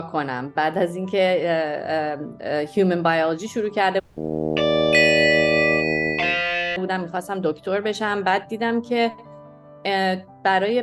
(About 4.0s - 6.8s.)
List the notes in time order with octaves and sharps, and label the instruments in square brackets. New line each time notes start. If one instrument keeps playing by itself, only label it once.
[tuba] D#2
[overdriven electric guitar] D5
[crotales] B6 D#7
[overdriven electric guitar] C5 F5